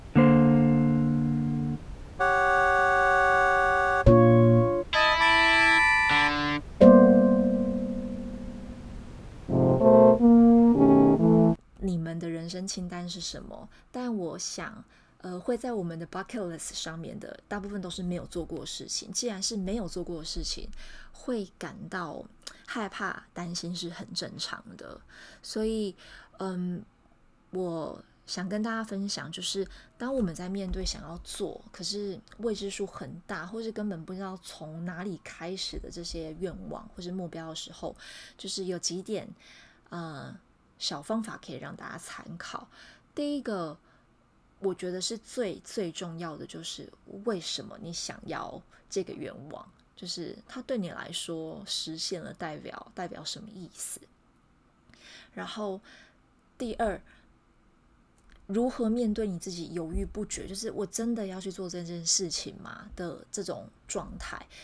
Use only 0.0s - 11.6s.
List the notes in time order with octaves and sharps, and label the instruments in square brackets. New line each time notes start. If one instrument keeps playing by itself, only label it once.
[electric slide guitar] D3 A#3 C5
[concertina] G4 C#5 F#5
[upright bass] A#2 [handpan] D4 F4 C#5
[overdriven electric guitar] E4 [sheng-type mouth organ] D#5 A5
[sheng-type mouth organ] A5 B5 D6
[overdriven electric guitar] D3
[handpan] G3 A#3 B3 C5 D5 E5
[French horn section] F2 G#2 C3
B2 A3 A#4 C5
A#3
B2 D#3 A3 C#4 G4
E3 A3